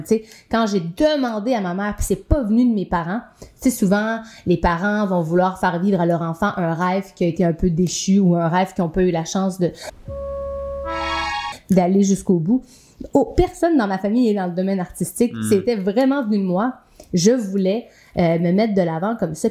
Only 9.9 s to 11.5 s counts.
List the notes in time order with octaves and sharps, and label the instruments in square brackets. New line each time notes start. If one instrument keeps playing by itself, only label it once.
[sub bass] C#2 [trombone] C#5
[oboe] E4 [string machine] G#5 A#5 C#6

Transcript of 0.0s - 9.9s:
Tu sais, quand j'ai demandé à ma mère, puis c'est pas venu de mes parents. Tu sais, souvent, les parents vont vouloir faire vivre à leur enfant un rêve qui a été un peu déchu ou un rêve qui n'ont pas eu la chance de,